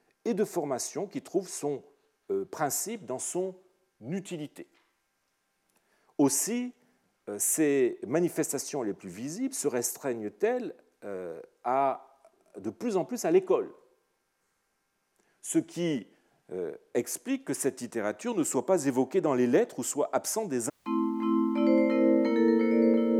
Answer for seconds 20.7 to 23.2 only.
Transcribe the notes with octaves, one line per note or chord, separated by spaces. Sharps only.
A3 C4 E4 C6
A3 C4 E4
A3 C4 E4 D5
C5
C5
A3 C4 E4 A#4
A#3 E4 A#4
A4
A#4
A#3 E4 C5
D5
C5
A#3 E4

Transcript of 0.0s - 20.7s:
et de formation qui trouve son euh, principe dans son utilité. Aussi, euh, ces manifestations les plus visibles se restreignent-elles de plus en plus à l'école, ce qui explique que cette littérature ne soit pas évoquée dans les lettres ou soit absente des